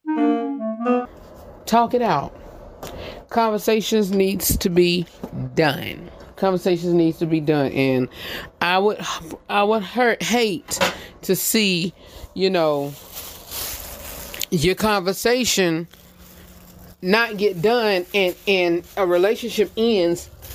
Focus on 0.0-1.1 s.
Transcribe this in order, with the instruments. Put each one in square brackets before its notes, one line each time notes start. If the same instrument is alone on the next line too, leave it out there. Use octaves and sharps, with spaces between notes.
[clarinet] D#4
[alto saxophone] A#3 [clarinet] D4
[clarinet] C#4
A3
A#3
[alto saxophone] B3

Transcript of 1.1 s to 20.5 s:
Talk it out. Conversations needs to be done. Conversations needs to be done. And i would i would hurt hate to see you know your conversation not get done and and a relationship ends